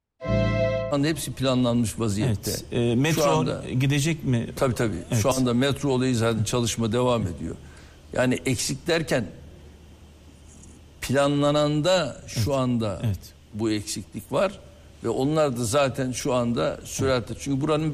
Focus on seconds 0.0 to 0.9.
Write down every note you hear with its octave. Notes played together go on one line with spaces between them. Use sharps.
A1 G2 D3 C5 E5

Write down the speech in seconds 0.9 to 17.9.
anda hepsi planlanmış vaziyette. Evet. Ee, metro Şu anda- gidecek mi? Tabii tabii. Evet. Şu anda metro olayı zaten çalışma devam ediyor. Yani eksik derken planlananda şu anda Evet. bu eksiklik var ve onlar da zaten şu anda süratle çünkü buranın